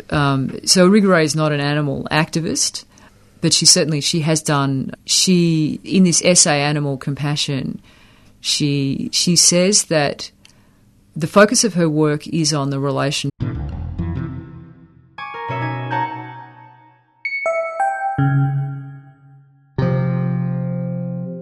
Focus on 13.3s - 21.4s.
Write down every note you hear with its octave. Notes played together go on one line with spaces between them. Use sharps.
A1 B2 D3 E3
C#2
E1
F2 E3
C3 D#3 E3
G#5 C#6 D6
A#4
B2 C#4 C#5 E5
D#4 G#5
C#5 F#5 A5 A#5 G6
C#7
E5
G5
C#3
C3 F3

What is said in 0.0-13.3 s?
um, so Irigaray is not an animal activist, but she certainly she has done she in this essay, Animal Compassion she she says that the focus of her work is on the relation